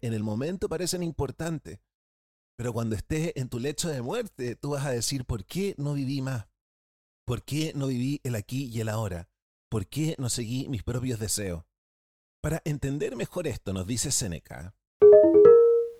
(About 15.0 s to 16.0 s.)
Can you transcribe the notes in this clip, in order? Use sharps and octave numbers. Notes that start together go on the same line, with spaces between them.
G#4
D#5
E4
G#4
A#4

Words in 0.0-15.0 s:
En el momento parecen importantes, pero cuando estés en tu lecho de muerte, tú vas a decir, ¿por qué no viví más? ¿Por qué no viví el aquí y el ahora? ¿Por qué no seguí mis propios deseos? Para entender mejor esto, nos dice Séneca,